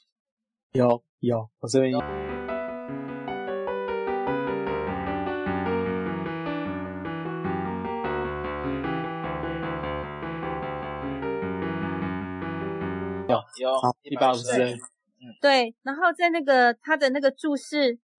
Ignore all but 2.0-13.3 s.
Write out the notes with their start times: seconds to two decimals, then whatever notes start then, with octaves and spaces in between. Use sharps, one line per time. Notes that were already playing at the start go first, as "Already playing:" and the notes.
Already playing: D2 F#5
2.09 G3
2.29 B3
2.48 B3 E5
2.68 B3
2.88 C#3
3.08 B3
3.27 G3 F#5
3.47 G3 C#5
3.67 G3 B4
3.88 G3 A#4
4.07 B3 G4
4.27 C#3 B4
4.47 G3 A#4
4.67 D2 A#4
4.87 F#2 G4
5.07 D4 G4
5.26 D4 F#4
5.46 F#2 G4
5.66 A#3 A#4
5.86 F#2
6.06 E3
6.26 E3
6.46 D4
6.65 F#2
6.85 D4
7.05 E3
7.25 E3 F#4
7.44 F#2 G4
7.65 A#3
7.85 A#3 G4
8.04 D2 F#4
8.25 D2
8.44 D2
8.64 C#3
8.84 E3 G4
9.04 E3
9.24 D2
9.43 E3
9.63 D2
9.83 D2
10.03 D2
10.22 E3
10.42 D2 G4
10.62 D2
10.82 D2
11.02 C#3
11.22 G3 A#4
11.42 F#2
11.62 E3
11.82 F#2
12.02 F#2
12.21 F#2
12.42 E3
12.61 G3
12.81 F#2
13.01 G3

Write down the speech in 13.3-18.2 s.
有。好，一百五十二。嗯，对。然后在那个他的那个注释，